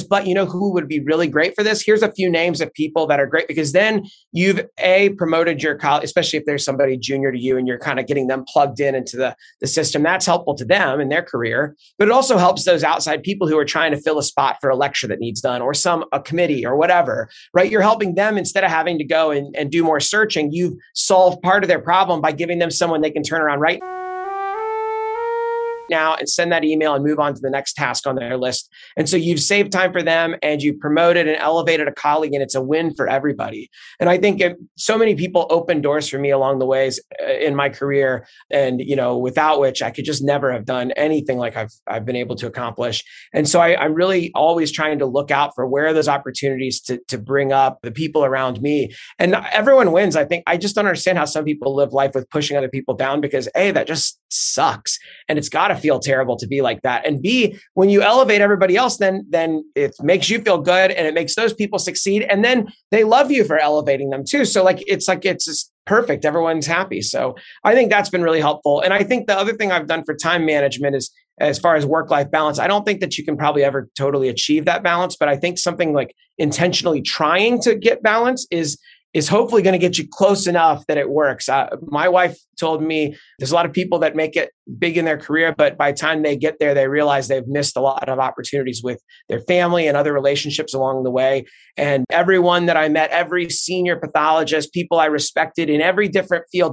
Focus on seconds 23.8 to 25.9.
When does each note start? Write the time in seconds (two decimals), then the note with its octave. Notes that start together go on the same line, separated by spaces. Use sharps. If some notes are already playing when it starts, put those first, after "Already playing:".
Already playing: F#4
24.24 G4
24.55 A4
25.15 A#4